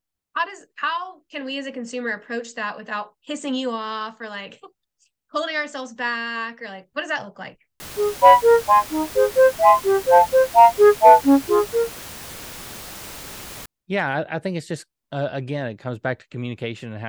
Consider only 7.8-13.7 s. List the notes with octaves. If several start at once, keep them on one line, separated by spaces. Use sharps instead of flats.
G#4
C#5 F#5 B5
A#4
D#5 G#5 C6
D#4
G#4 C5
C5
E5 G#5 C6
G4
C5 F5 A5
C5
F5 A#5
G#4
B4 E5 A5
C#4
F4 G#4
A#4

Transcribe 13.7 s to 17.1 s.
yeah I, I think it's just uh, again, it comes back to communication and how